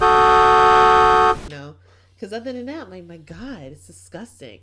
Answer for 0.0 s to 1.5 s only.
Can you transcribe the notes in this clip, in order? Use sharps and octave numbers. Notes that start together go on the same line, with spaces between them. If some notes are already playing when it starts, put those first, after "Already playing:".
F#4 A4 D#6 G6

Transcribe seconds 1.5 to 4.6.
know. Because other than that, I'm like, my God, it's disgusting.